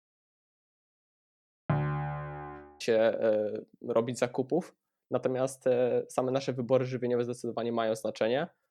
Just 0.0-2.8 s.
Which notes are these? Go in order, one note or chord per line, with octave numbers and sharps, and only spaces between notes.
D2